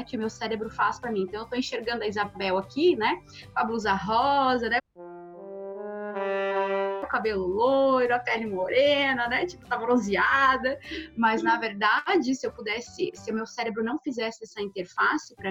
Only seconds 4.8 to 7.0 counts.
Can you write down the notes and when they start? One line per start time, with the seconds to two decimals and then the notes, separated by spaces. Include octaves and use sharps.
4.96 F3
5.36 G3
5.75 G#3
6.14 G3
6.53 G3